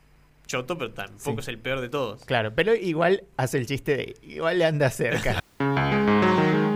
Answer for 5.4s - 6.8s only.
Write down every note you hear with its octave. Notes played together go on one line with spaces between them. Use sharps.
C#3
C#2
G#3
G#2
F#3
D#3
G#3